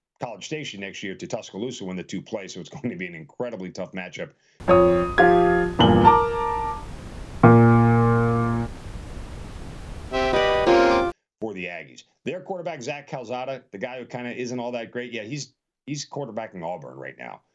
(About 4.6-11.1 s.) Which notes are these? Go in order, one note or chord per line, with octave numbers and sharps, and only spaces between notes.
F2 C#5 D#6
F3 F4 G4 G#6
E2 G2 A#2 F3 F#7 G7
A#4 A5 A#5 D6
A#2
C4 G4 E5
G4 B4 D5 D#5
A#3 C4 C#4 F4
D6